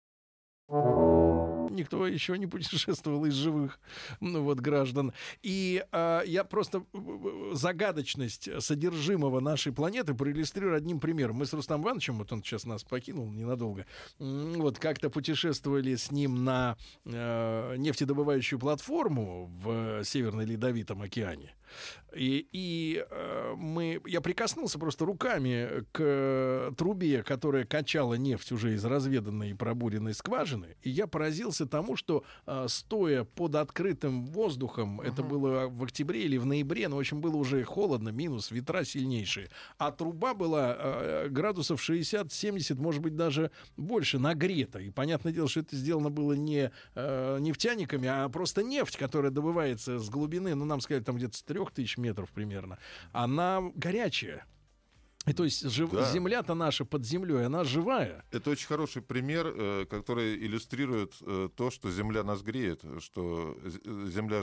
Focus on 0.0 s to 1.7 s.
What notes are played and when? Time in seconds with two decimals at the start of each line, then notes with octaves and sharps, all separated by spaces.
0.71 D3
0.82 B2
0.92 E2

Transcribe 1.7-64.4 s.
никто еще не путешествовал из живых ну, вот, граждан. И а, я просто э, э, загадочность содержимого нашей планеты проиллюстрирую одним примером. Мы с Рустам Ивановичем, вот он сейчас нас покинул ненадолго, вот как-то путешествовали с ним на э, нефтедобывающую платформу в Северно Ледовитом океане. И, и э, мы, я прикоснулся просто руками к э, трубе, которая качала нефть уже из разведанной и пробуренной скважины, и я поразился тому, что э, стоя под открытым воздухом, это было в октябре или в ноябре, но в общем было уже холодно, минус, ветра сильнейшие, а труба была э, градусов 60-70, может быть даже больше нагрета, и понятное дело, что это сделано было не э, нефтяниками, а просто нефть, которая добывается с глубины, ну нам сказали, там где-то с 3000 метров примерно, она горячая. И то есть жив- Да. земля-то наша под землей, она живая. Это очень хороший пример, э, который иллюстрирует э, то, что Земля нас греет, что Земля